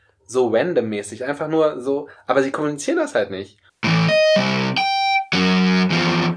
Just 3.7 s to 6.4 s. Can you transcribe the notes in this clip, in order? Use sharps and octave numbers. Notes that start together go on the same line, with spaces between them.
A2 E3
D#5
C3 G3
G5
F#2 F#3
E2 F3